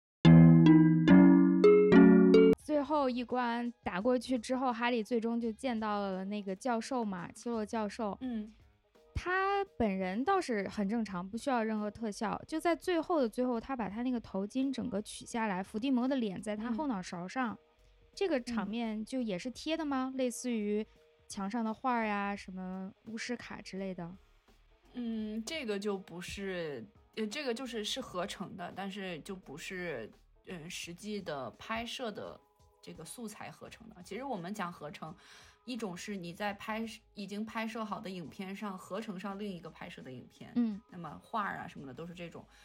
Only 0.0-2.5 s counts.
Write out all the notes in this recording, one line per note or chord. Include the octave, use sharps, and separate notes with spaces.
E3 B3 E4
D#4
F#3 C#4 E4
G#4
F#3 A3 C#4 F#4
A4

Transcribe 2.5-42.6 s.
最后一关打过去之后，哈利最终就见到了那个教授嘛，奇洛教授。嗯，他本人倒是很正常，不需要任何特效。就在最后的最后，他把他那个头巾整个取下来，伏地魔的脸在他后脑勺上，这个场面就也是贴的吗？类似于墙上的画呀，什么巫师卡之类的。嗯，这个就不是。呃，这个就是是合成的，但是就不是，嗯，实际的拍摄的这个素材合成的。其实我们讲合成，一种是你在拍已经拍摄好的影片上合成上另一个拍摄的影片，嗯，那么画啊什么的都是这种。